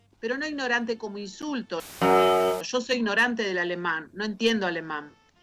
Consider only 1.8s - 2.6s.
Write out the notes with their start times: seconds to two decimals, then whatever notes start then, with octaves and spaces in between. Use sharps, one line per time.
2.02 F#2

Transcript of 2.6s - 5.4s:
Yo soy ignorante del alemán, no entiendo alemán.